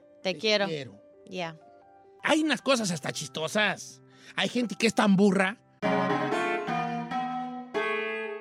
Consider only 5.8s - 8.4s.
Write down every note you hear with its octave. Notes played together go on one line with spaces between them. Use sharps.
C3 F#3 G#3
C#3 B3 G#4
A3 F4 A4
E3 A#3
B3
A3 G#4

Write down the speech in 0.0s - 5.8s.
Te, quiero. quiero. Ya. Hay unas cosas hasta chistosas. Hay gente que es tan burra,